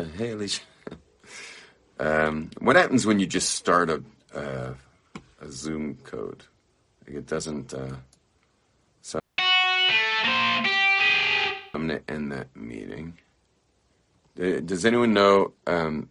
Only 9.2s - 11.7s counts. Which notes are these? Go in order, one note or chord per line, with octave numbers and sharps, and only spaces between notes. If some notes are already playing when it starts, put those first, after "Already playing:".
F#4
A3
A#3 C5
G4
G4 G#4